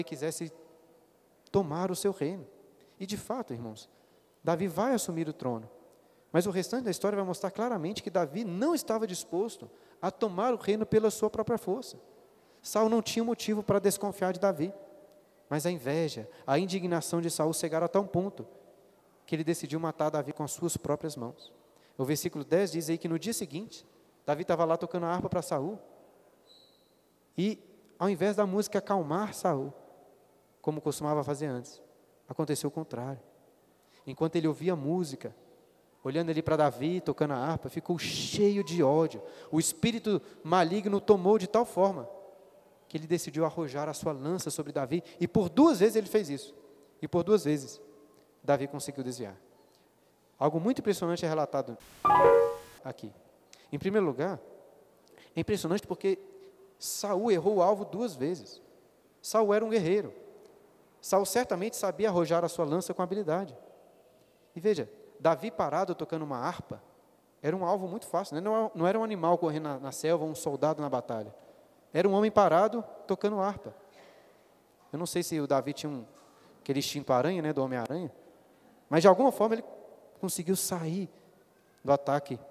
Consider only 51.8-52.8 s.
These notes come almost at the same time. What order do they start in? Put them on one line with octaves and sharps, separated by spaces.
D6 G#5 B5 C#5 A#4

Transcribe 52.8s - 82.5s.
aqui. Em primeiro lugar, é impressionante porque Saul errou o alvo duas vezes. Saul era um guerreiro. Saul certamente sabia arrojar a sua lança com habilidade. E veja, Davi parado tocando uma harpa, era um alvo muito fácil, né? não, não era um animal correndo na, na selva, um soldado na batalha. Era um homem parado tocando harpa. Eu não sei se o Davi tinha um, aquele instinto aranha, né, do Homem-Aranha, mas de alguma forma ele conseguiu sair do ataque